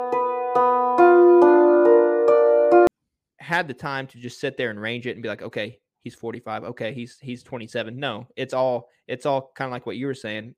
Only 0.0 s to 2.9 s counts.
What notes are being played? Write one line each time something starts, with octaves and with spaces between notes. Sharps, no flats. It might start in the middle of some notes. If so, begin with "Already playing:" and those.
Already playing: B3
B4
B3
F4
D4
A#4
D5
F4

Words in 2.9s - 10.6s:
had the time to just sit there and range it and be like, okay, he's 45, okay, he's he's 27. No, it's all it's all kind of like what you were saying.